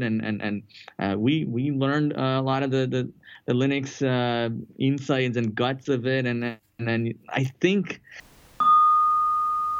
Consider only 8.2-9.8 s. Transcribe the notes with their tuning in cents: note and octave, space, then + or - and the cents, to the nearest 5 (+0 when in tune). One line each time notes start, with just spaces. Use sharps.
D#6 -20